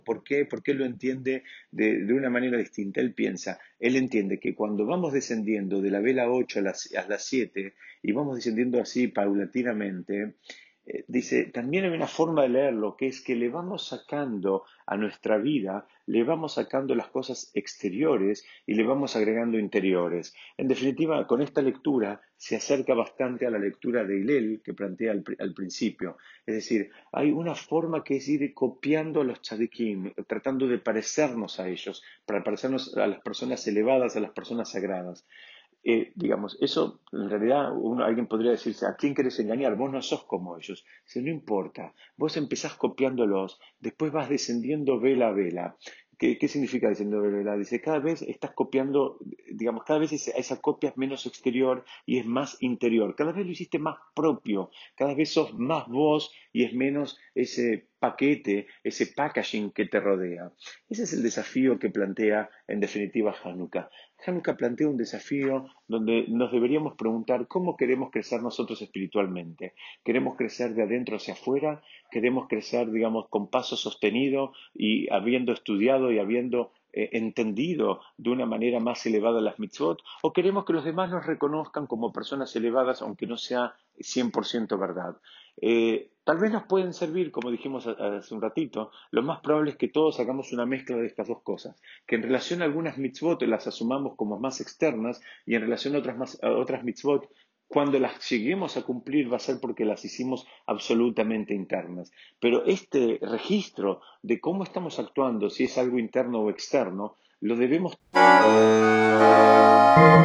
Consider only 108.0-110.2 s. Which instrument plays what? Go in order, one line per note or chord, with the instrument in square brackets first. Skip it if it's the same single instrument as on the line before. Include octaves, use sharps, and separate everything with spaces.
[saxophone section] F#3 A#3 [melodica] C#4 D4 B5
[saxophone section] A2 [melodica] D#6
[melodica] F#5
C#4 F4 D#5
[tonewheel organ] E3 A#4 C6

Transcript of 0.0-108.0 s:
¿Por qué? Porque él lo entiende de, una manera distinta. Él piensa, él entiende que cuando vamos descendiendo de la vela 8 a las, a las 7 y vamos descendiendo así paulatinamente, eh, dice, también hay una forma de leerlo, que es que le vamos sacando a nuestra vida, le vamos sacando las cosas exteriores y le vamos agregando interiores. En definitiva, con esta lectura se acerca bastante a la lectura de Hillel que plantea al, principio. Es decir, hay una forma que es ir copiando a los tzadikim, tratando de parecernos a ellos, para parecernos a las personas elevadas, a las personas sagradas. Eh, digamos, eso en realidad alguien podría decirse, ¿a quién querés engañar? Vos no sos como ellos. Si no importa, vos empezás copiándolos, después vas descendiendo vela a vela. ¿Qué, significa descendiendo vela a vela? Dice, cada vez estás copiando, digamos, cada vez esa, copia es menos exterior y es más interior. Cada vez lo hiciste más propio, cada vez sos más vos y es menos ese paquete, ese packaging que te rodea. Ese es el desafío que plantea en definitiva Hanukkah. Hanukkah plantea un desafío donde nos deberíamos preguntar cómo queremos crecer nosotros espiritualmente. ¿Queremos crecer de adentro hacia afuera? ¿Queremos crecer, digamos, con paso sostenido y habiendo estudiado y habiendo eh, entendido de una manera más elevada las mitzvot? ¿O queremos que los demás nos reconozcan como personas elevadas aunque no sea 100% verdad? Eh, tal vez nos pueden servir, como dijimos hace un ratito, lo más probable es que todos hagamos una mezcla de estas dos cosas, que en relación a algunas mitzvot las asumamos como más externas y en relación a otras, a otras mitzvot cuando las lleguemos a cumplir va a ser porque las hicimos absolutamente internas. Pero este registro de cómo estamos actuando, si es algo interno o externo, lo debemos